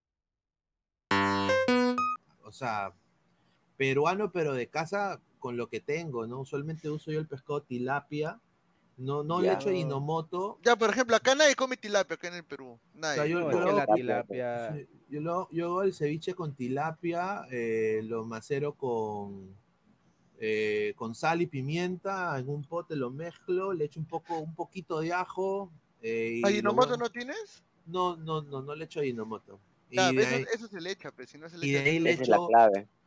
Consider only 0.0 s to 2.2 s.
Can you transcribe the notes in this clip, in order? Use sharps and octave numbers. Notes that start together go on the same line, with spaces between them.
G2
C5
B3
D#6